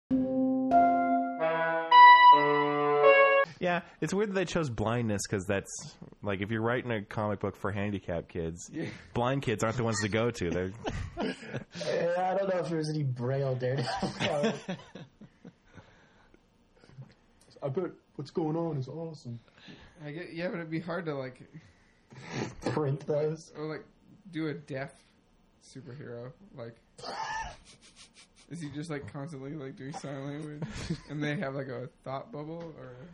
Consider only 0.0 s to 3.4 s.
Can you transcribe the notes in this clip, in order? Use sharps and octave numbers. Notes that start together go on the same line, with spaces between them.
C4
F5
E3
B5
D3
C#5